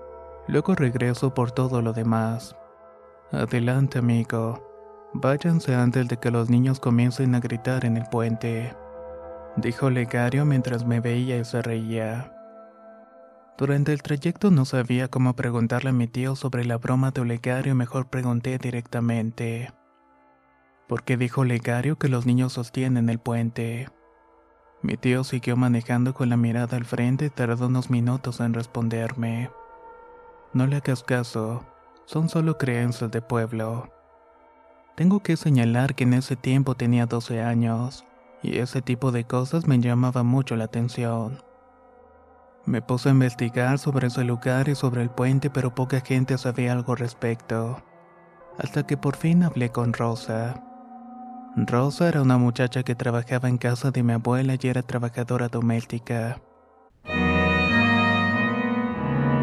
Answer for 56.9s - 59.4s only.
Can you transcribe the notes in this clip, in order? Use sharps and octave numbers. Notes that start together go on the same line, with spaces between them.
E2 D#3 F#3 B3 D#5
G#2 F#3 A#3
A#2 G#3 B3
D#2 C#3 E3 G#3 B3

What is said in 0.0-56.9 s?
Luego regreso por todo lo demás. Adelante, amigo. Váyanse antes de que los niños comiencen a gritar en el puente, dijo Legario mientras me veía y se reía. Durante el trayecto no sabía cómo preguntarle a mi tío sobre la broma de Olegario mejor pregunté directamente. ¿Por qué dijo Olegario que los niños sostienen el puente? Mi tío siguió manejando con la mirada al frente y tardó unos minutos en responderme. No le hagas caso, son solo creencias de pueblo. Tengo que señalar que en ese tiempo tenía 12 años, y ese tipo de cosas me llamaba mucho la atención. Me puse a investigar sobre ese lugar y sobre el puente, pero poca gente sabía algo al respecto. Hasta que por fin hablé con Rosa. Rosa era una muchacha que trabajaba en casa de mi abuela y era trabajadora doméstica.